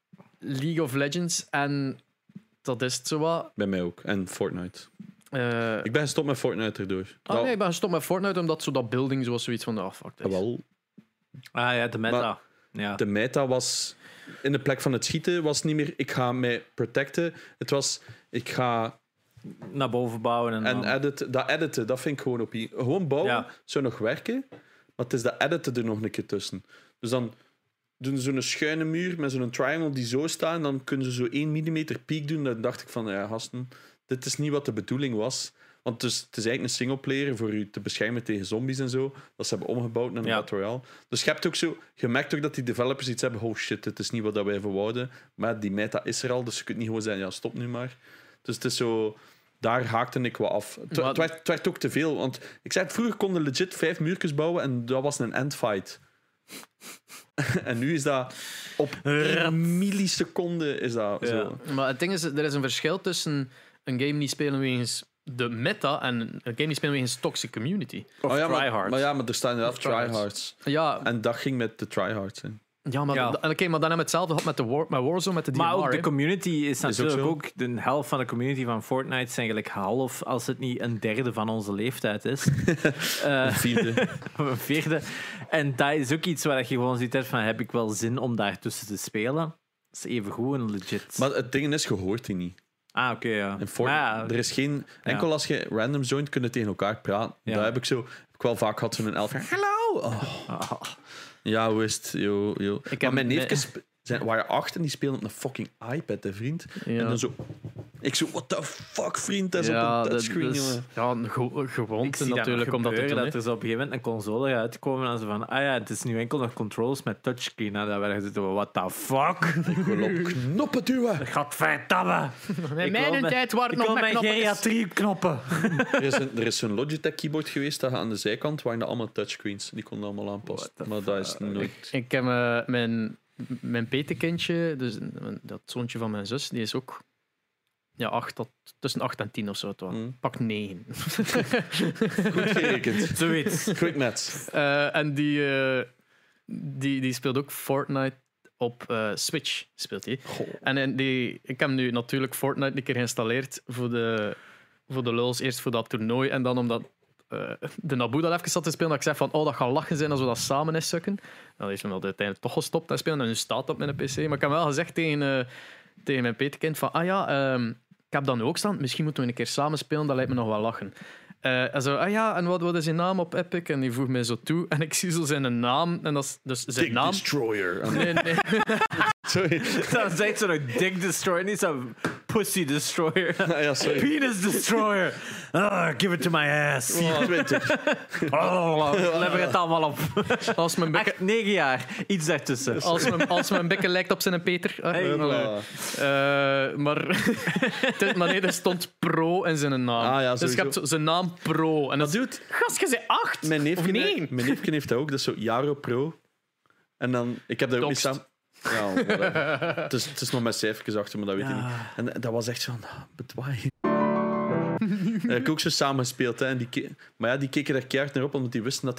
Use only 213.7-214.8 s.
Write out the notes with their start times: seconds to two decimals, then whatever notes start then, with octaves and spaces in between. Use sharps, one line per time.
213.84 D3 F#3 A3 D4 C6
214.00 B5
214.16 C#6
214.33 C6
214.49 C3 E3 G3